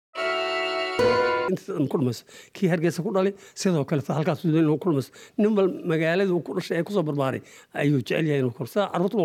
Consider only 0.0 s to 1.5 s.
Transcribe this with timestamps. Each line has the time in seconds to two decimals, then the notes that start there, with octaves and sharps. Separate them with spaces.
0.15 A2 D#4 F#4 E5 F6
0.99 D#3 D4 F4 B4